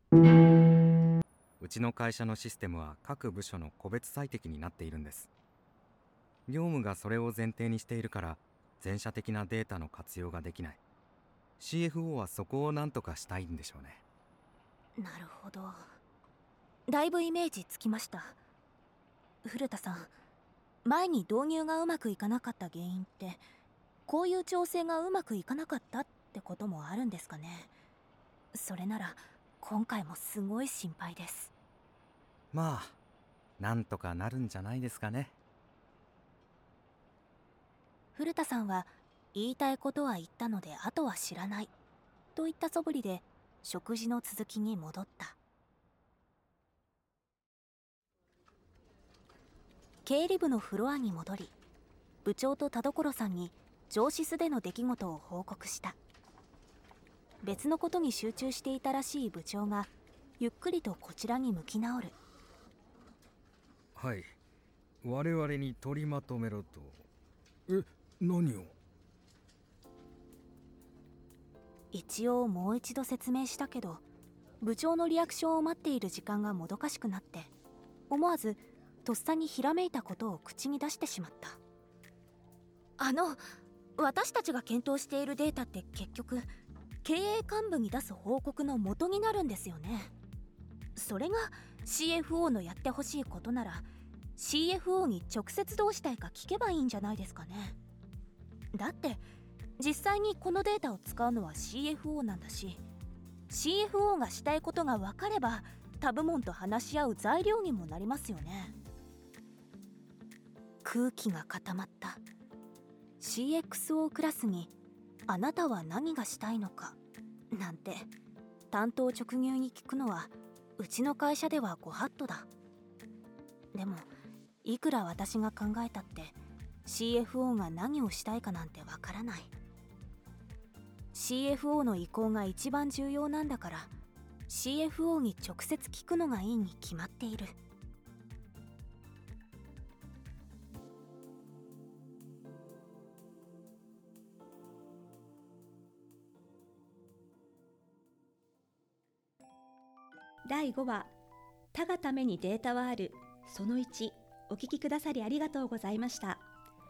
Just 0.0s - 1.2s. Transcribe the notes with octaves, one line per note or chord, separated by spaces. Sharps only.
E3